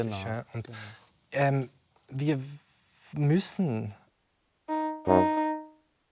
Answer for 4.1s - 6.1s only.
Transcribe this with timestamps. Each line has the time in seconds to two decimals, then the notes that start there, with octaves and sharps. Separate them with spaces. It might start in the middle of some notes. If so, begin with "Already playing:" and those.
4.69 D#4
5.07 F#2 D#4